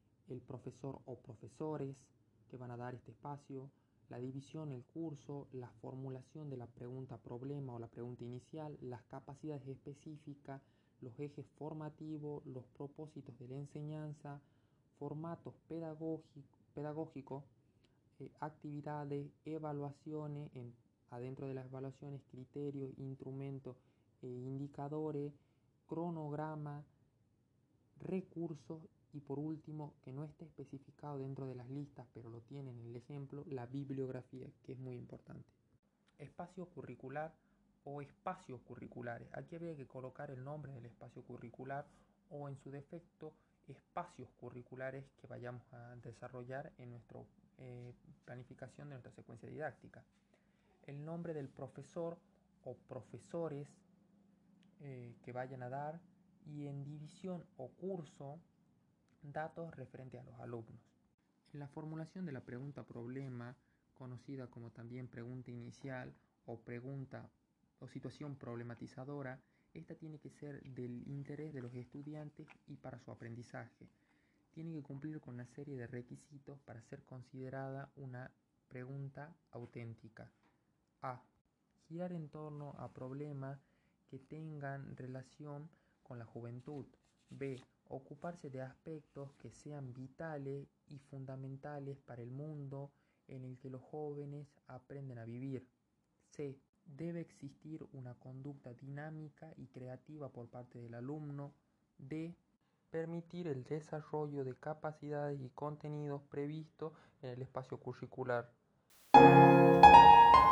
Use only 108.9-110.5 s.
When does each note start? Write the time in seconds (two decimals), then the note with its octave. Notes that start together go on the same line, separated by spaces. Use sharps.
109.14 C#3 F3 A#3 F4 G#5
109.83 G#5
109.94 A#5
110.34 C6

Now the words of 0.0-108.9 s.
el profesor o profesores que van a dar este espacio, la división, el curso, la formulación de la pregunta problema o la pregunta inicial, las capacidades específicas, los ejes formativos, los propósitos de la enseñanza, formatos pedagógicos, eh, actividades, evaluaciones, en, adentro de las evaluaciones, criterios, instrumentos, e indicadores, cronograma, recursos y por último, que no esté especificado dentro de las listas, pero lo tiene en el ejemplo, la bibliografía, que es muy importante. Espacio curricular o espacios curriculares. Aquí habría que colocar el nombre del espacio curricular o en su defecto espacios curriculares que vayamos a desarrollar en nuestra eh, planificación de nuestra secuencia didáctica. El nombre del profesor o profesores eh, que vayan a dar y en división o curso datos referentes a los alumnos. En la formulación de la pregunta problema conocida como también pregunta inicial o pregunta o situación problematizadora, esta tiene que ser del interés de los estudiantes y para su aprendizaje. Tiene que cumplir con una serie de requisitos para ser considerada una pregunta auténtica. A. Girar en torno a problemas que tengan relación con la juventud. B. Ocuparse de aspectos que sean vitales y fundamentales para el mundo en el que los jóvenes aprenden a vivir. C. Debe existir una conducta dinámica y creativa por parte del alumno. D. Permitir el desarrollo de capacidades y contenidos previstos en el espacio curricular.